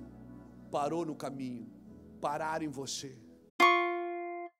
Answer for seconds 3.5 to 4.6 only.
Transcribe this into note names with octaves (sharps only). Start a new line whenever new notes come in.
F4 C#6